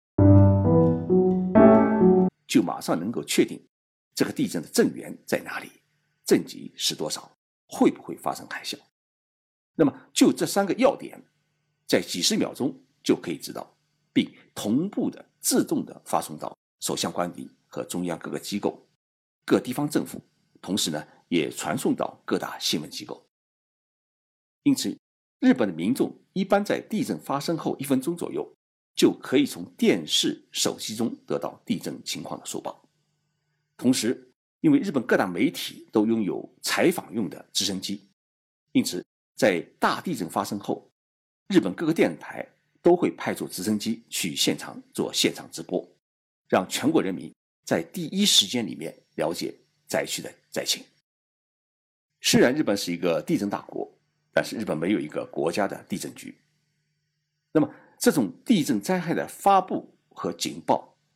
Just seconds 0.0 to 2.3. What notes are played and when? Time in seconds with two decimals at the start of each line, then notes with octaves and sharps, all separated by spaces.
0.18 G2
0.65 E3 B3
1.10 F#3
1.55 A3 C#4 G4
2.01 F#3